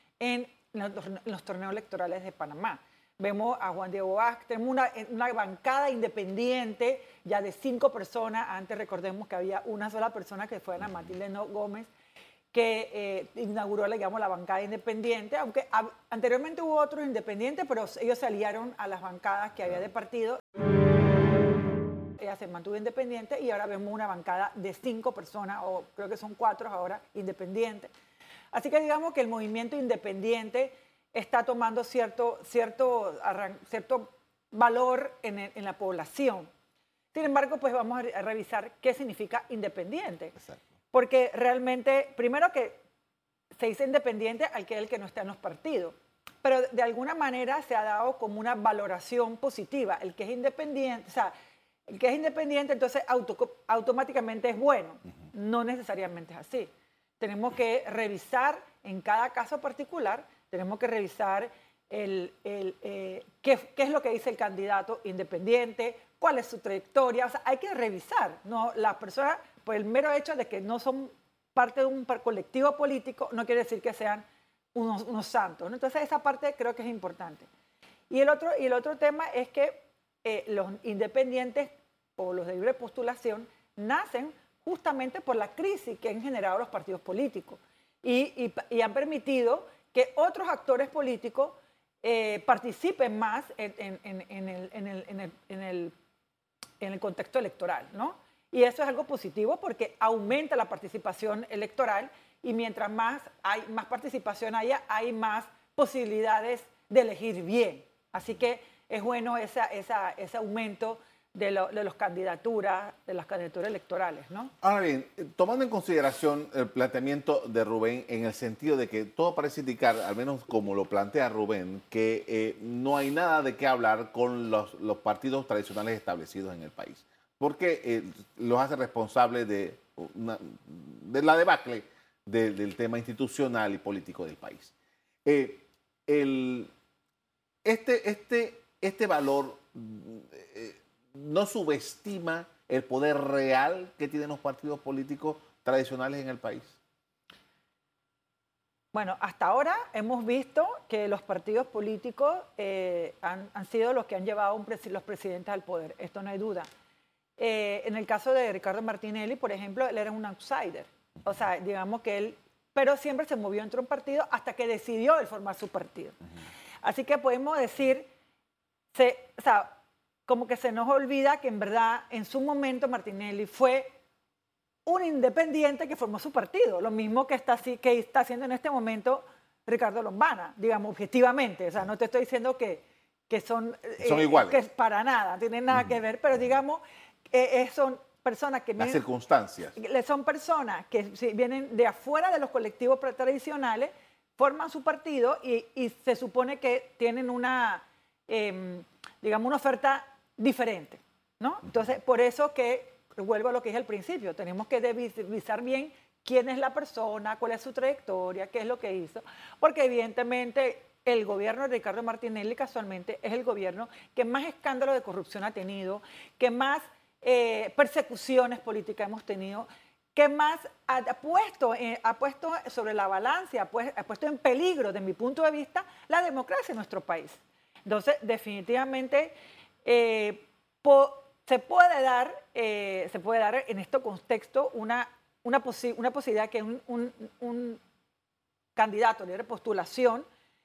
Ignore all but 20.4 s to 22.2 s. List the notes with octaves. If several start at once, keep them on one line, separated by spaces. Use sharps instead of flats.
F#2 A2 D3 E3 G3 G#3